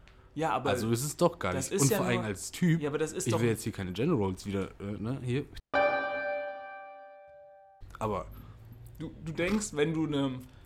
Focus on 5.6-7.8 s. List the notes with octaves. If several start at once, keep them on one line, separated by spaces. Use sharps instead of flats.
D5 G5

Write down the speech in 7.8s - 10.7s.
Aber du, du denkst, wenn du einem.